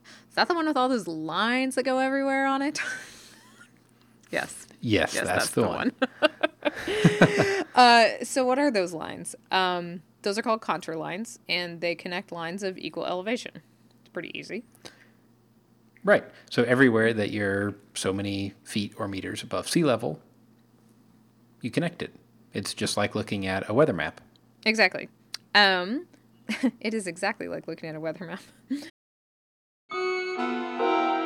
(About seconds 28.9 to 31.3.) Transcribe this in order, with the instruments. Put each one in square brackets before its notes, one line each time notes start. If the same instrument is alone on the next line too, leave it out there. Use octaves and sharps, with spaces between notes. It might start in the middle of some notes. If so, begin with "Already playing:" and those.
[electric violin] F#4 C#7 [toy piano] D#6
[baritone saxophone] B3 [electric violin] F4 A4
[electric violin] E4 A#5 [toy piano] F#4 A#4 C5 [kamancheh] F5 G5